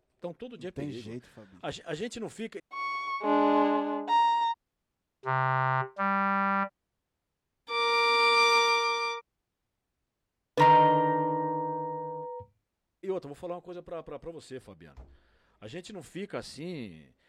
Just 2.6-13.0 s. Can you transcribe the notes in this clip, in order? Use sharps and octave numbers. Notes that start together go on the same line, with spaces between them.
C#6
G#3 D4
A#5
C3
G3
A#4 D6
D3 D#3 D#4 B4 A#5